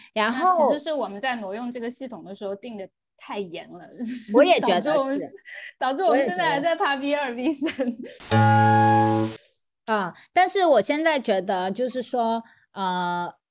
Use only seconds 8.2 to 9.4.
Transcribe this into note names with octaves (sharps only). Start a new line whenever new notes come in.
A2 G#5